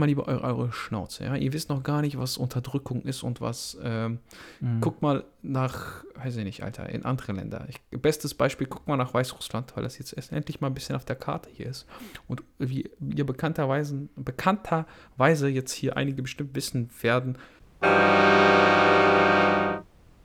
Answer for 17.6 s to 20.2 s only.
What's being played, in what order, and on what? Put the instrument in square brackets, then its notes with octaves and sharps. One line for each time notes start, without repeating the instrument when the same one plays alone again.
[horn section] G2 E3 F3 G3 D#4 F#4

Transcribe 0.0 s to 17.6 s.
mal lieber eure, eure Schnauze, ja. Ihr wisst noch gar nicht, was Unterdrückung ist und was, ähm, Mhm. Guck mal nach, weiß ich nicht, Alter, in andere Länder. Ich, bestes Beispiel, guck mal nach Weißrussland, weil das jetzt erst endlich mal ein bisschen auf der Karte hier ist. Und wie wir bekannterweise, bekannterweise jetzt hier einige bestimmt wissen werden,